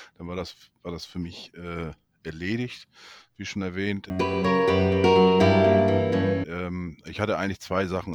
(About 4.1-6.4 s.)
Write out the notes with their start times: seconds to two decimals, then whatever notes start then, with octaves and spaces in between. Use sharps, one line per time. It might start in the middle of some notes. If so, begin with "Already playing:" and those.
Already playing: F#2
4.19 F#3 G4 B4
4.44 C#3 A#4 C#5
4.67 F#2 G4 B4
4.92 F#2
5.04 F#4 A#4
5.16 F#3
5.40 G2 E4 G4
5.64 A#3
5.88 E3
6.12 G2 C#4